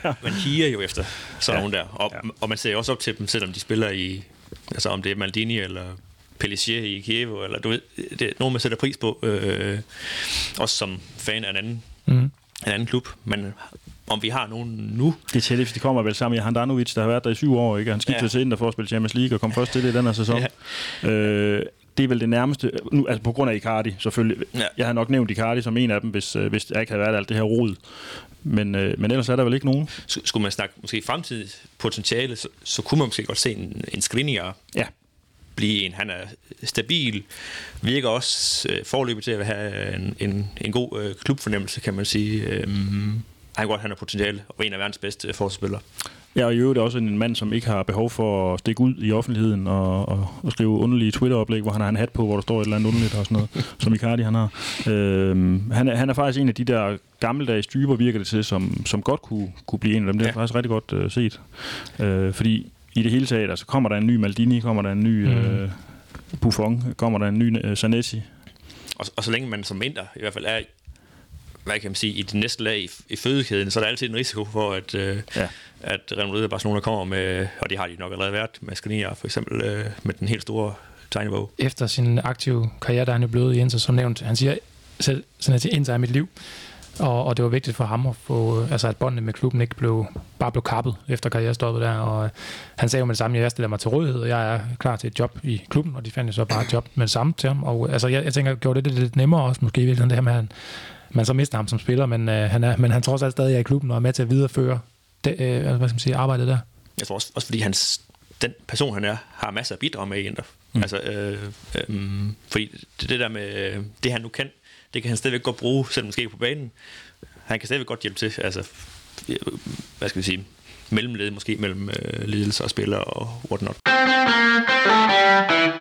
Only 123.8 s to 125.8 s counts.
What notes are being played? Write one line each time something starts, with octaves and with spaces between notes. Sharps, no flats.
C4
C4
A#3
C4
G3
A3
G3
E3